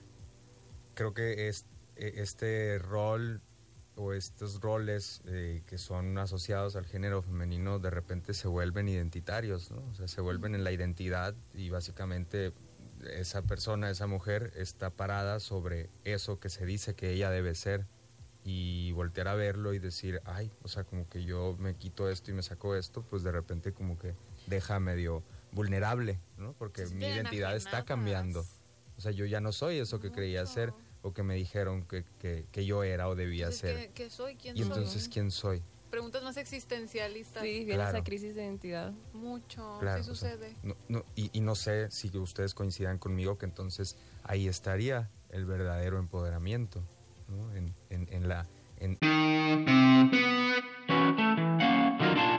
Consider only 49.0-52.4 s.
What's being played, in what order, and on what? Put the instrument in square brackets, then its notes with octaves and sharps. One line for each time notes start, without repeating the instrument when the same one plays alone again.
[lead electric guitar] D#3
C3
B3
[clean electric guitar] E3 C#4 F#4 B4
A3
E3
A#3 C#4 F5 F#5
D3 D#3 F#3 F4 A#4
D4 F4 F5 F#5 A5